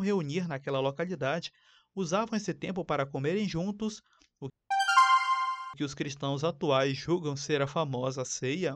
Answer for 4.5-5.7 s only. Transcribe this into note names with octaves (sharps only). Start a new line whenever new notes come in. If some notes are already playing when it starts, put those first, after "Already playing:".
G5
G6
F6
C6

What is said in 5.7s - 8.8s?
que os cristãos atuais julgam ser a famosa ceia